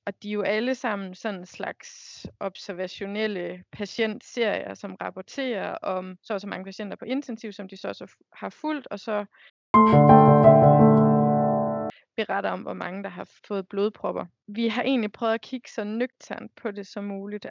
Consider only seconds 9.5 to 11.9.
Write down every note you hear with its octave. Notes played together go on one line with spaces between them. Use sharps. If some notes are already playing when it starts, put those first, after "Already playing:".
A3 C6
D3
A3 G5
D3
D3 E5
D3
A3